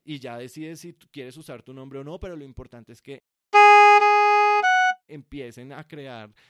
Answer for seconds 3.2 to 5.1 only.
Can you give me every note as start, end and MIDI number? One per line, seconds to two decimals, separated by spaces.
3.54 3.98 68
4.01 4.60 68
4.63 4.90 78